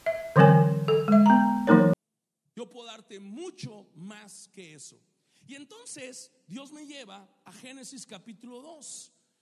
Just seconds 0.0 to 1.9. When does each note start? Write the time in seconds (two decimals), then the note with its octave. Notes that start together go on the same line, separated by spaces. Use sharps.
0.06 E5
0.36 D3 E3 F#3 C4 A#4 G#5
0.88 A4
1.08 G#3 E5
1.26 B3 A#5
1.67 E3 F#3 A#3 D#4 A#4 C#5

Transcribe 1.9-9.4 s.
Yo puedo darte mucho más que eso. Y entonces Dios me lleva a Génesis capítulo 2.